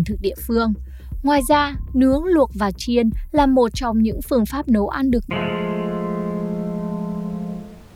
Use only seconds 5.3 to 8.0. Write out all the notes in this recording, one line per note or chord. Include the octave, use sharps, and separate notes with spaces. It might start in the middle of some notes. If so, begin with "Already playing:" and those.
F3 G#3 A3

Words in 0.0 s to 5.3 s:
thực địa phương. Ngoài ra, nướng, luộc và chiên là một trong những phương pháp nấu ăn được